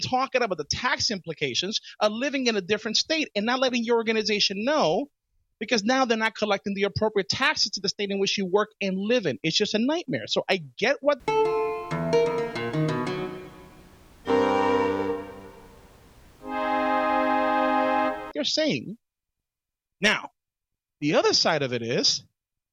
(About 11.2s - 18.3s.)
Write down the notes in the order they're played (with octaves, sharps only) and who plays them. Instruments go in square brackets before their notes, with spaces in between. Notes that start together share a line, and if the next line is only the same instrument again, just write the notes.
[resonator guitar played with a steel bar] A4
F4
E2
A#4
F2
A#3
A#2
D#3
B2
F#3
[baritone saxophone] G2 [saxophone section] C4 [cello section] A#4
[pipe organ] C4 D#4 G#4 C5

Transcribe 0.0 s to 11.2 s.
talking about the tax implications of living in a different state and not letting your organization know because now they're not collecting the appropriate taxes to the state in which you work and live in. It's just a nightmare. So I get what